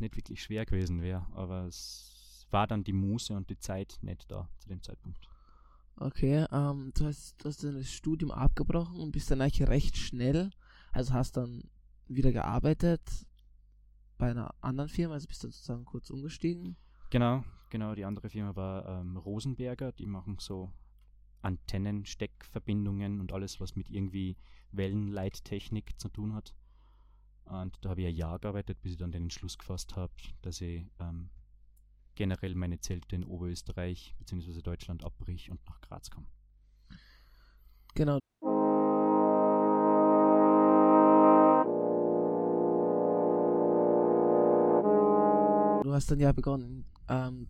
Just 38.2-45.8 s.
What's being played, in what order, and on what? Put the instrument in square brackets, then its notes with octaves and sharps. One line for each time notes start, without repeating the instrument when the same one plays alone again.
[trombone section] D#3 G#3 C4 D#4
A#2 F3 G#3 B3 D4
G2 D#3 G#3